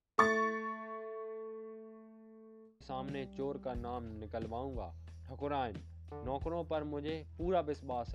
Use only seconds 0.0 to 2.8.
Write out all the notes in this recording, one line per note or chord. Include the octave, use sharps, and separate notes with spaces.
A3 C#6 A6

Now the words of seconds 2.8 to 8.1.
सामने चोर का नाम निकलवाऊँगा। ठकुराइन, नौकरों पर मुझे पूरा विश्वास